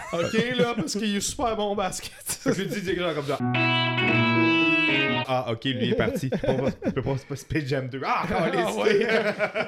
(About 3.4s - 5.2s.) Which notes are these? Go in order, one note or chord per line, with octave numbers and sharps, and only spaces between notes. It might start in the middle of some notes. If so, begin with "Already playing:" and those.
Already playing: B2
E4
G#2 F#4
A#2 E4
E3
D#3
C#3 D#4
B2